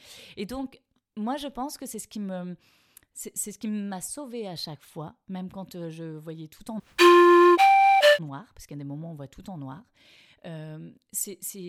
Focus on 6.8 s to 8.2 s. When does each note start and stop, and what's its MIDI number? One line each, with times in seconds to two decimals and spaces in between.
6.99 7.55 65
7.58 8.02 79
8.02 8.12 74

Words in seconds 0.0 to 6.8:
Et donc, moi, je pense que c'est ce qui me c'est ce qui m'a sauvé à chaque fois, même quand euh, je voyais tout en